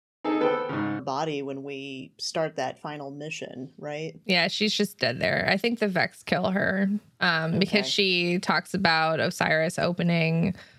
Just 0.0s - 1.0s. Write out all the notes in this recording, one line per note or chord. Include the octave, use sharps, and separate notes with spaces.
D#4 G#4 A4
B3 A4 B4 C5 G5
G#2 C#3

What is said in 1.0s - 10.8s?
body when we start that final mission, right? Yeah, she's just dead there. I think the Vex kill her um, Okay. because she talks about Osiris opening